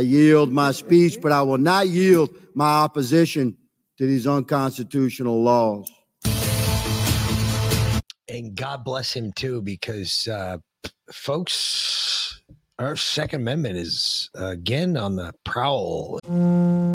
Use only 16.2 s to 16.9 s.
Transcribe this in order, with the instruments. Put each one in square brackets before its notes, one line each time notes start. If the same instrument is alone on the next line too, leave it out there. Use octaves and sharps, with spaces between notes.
[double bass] F3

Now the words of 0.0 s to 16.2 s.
yield my speech, but I will not yield my opposition to these unconstitutional laws. and God bless him too, because uh, folks, our Second Amendment is uh, again on the prowl.